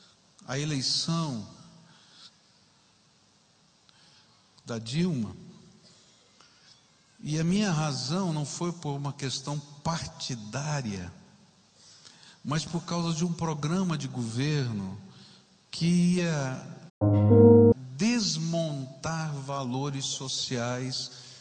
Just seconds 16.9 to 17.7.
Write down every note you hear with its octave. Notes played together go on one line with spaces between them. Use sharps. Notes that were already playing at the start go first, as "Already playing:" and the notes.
G#2
A#3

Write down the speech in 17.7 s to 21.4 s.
desmontar valores sociais